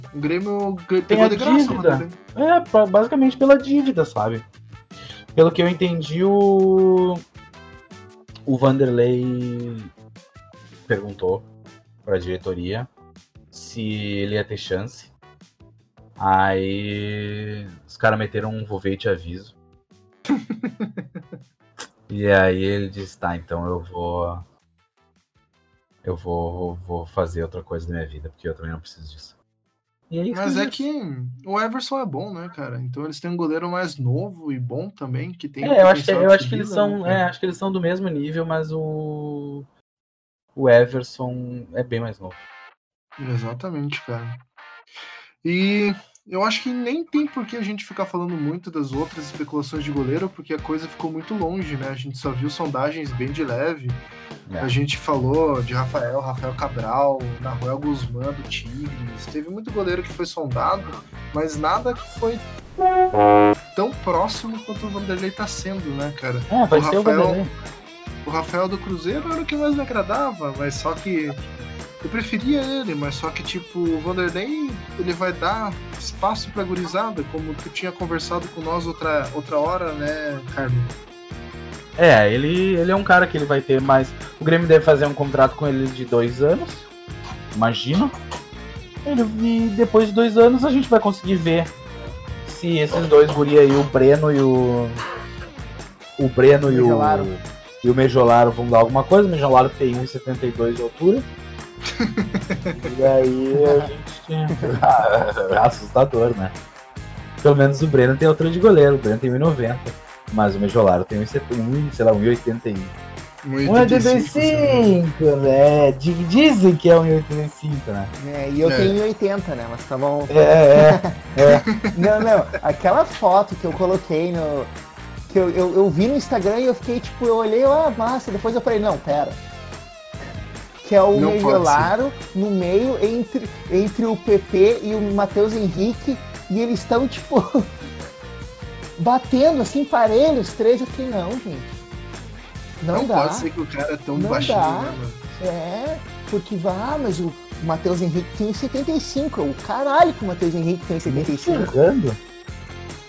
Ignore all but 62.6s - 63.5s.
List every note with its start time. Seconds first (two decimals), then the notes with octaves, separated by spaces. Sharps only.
62.79 F#4
63.12 G#2